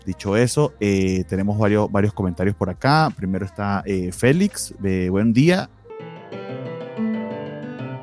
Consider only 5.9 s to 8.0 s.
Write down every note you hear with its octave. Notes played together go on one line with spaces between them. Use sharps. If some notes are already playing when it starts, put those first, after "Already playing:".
Already playing: A4
E3
G2
G3 B4
C3
E3
C3
A3
G2
D3
G2
B3
C3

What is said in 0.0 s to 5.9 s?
Dicho eso, eh, tenemos varios, varios comentarios por acá, primero está eh, Félix, buen día,